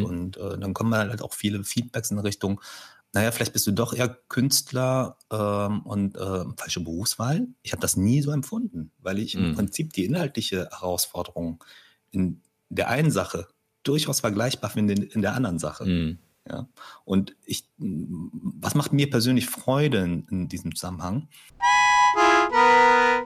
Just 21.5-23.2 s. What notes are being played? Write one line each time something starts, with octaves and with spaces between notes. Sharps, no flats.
G#5 B5
E4 F4 G#4
B3 A#4 B4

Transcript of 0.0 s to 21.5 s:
Und äh, dann kommen halt auch viele Feedbacks in Richtung, naja, vielleicht bist du doch eher Künstler ähm, und äh, falsche Berufswahl. Ich habe das nie so empfunden, weil ich mhm. im Prinzip die inhaltliche Herausforderung in der einen Sache durchaus vergleichbar finde in, in der anderen Sache. Mhm. Ja. Und ich, was macht mir persönlich Freude in, in diesem Zusammenhang?